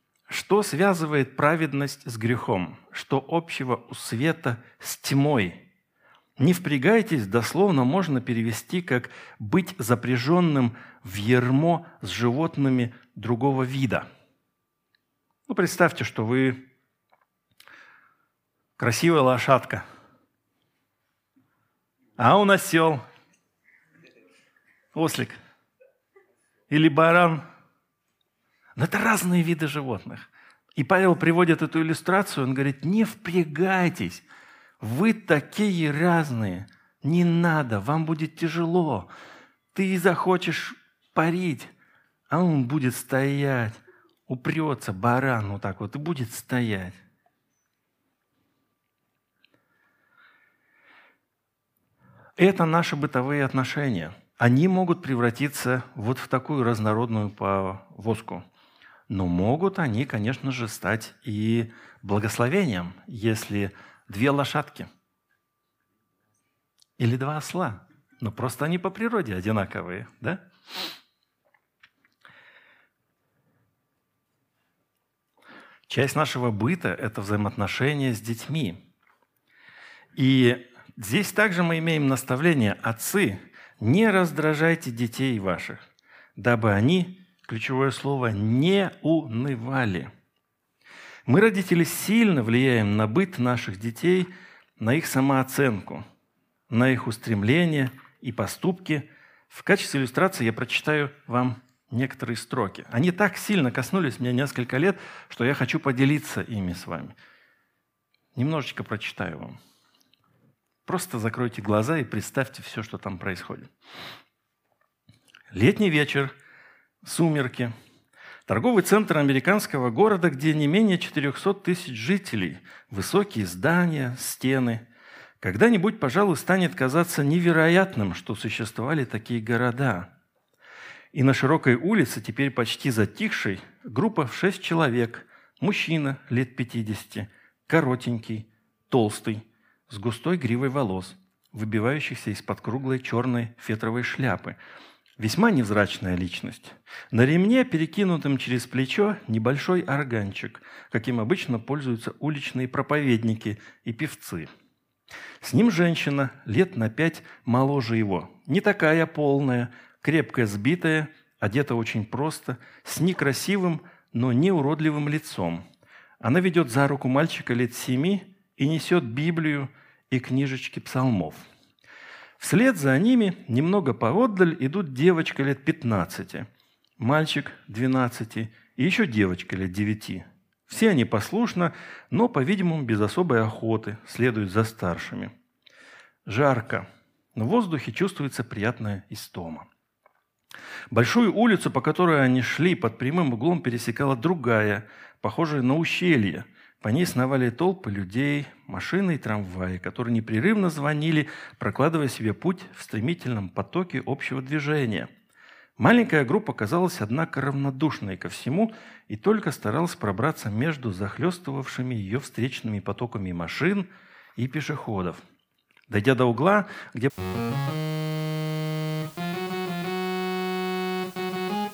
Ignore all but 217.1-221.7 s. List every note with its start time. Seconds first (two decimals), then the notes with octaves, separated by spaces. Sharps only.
217.18 F#2
217.34 A#2
217.52 C#3
217.68 D#3
219.17 F3
219.33 F#3
219.50 F#3
219.67 F3
219.84 F#3
221.16 F#3
221.33 F#3
221.49 G#3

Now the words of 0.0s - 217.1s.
Что связывает праведность с грехом? Что общего у света с тьмой? Не впрягайтесь, дословно можно перевести как «быть запряженным в ермо с животными другого вида». Ну, представьте, что вы красивая лошадка, а он осел, ослик– или баран. Но это разные виды животных. И Павел приводит эту иллюстрацию, он говорит, не впрягайтесь, вы такие разные, не надо, вам будет тяжело. Ты захочешь парить, а он будет стоять, упрется баран вот так вот и будет стоять. Это наши бытовые отношения– они могут превратиться вот в такую разнородную повозку. Но могут они, конечно же, стать и благословением, если две лошадки или два осла. Но просто они по природе одинаковые, да? Часть нашего быта– это взаимоотношения с детьми. И здесь также мы имеем наставление «Отцы, не раздражайте детей ваших, дабы они, ключевое слово, не унывали. Мы, родители, сильно влияем на быт наших детей, на их самооценку, на их устремления и поступки. В качестве иллюстрации я прочитаю вам некоторые строки. Они так сильно коснулись меня несколько лет, что я хочу поделиться ими с вами. Немножечко прочитаю вам. Просто закройте глаза и представьте все, что там происходит. Летний вечер, сумерки, торговый центр американского города, где не менее 400 тысяч жителей, высокие здания, стены. Когда-нибудь, пожалуй, станет казаться невероятным, что существовали такие города. И на широкой улице, теперь почти затихшей, группа в шесть человек, мужчина лет 50, коротенький, толстый, с густой гривой волос, выбивающихся из-под круглой черной фетровой шляпы. Весьма невзрачная личность. На ремне, перекинутом через плечо, небольшой органчик, каким обычно пользуются уличные проповедники и певцы. С ним женщина, лет на пять моложе его. Не такая полная, крепко сбитая, одета очень просто, с некрасивым, но не уродливым лицом. Она ведет за руку мальчика лет семи и несет Библию, и книжечки псалмов. Вслед за ними, немного поотдаль, идут девочка лет 15, мальчик 12 и еще девочка лет 9. Все они послушно, но, по-видимому, без особой охоты следуют за старшими. Жарко, но в воздухе чувствуется приятная истома. Большую улицу, по которой они шли, под прямым углом пересекала другая, похожая на ущелье– по ней сновали толпы людей, машины и трамваи, которые непрерывно звонили, прокладывая себе путь в стремительном потоке общего движения. Маленькая группа казалась, однако, равнодушной ко всему и только старалась пробраться между захлестывавшими ее встречными потоками машин и пешеходов. Дойдя до угла, где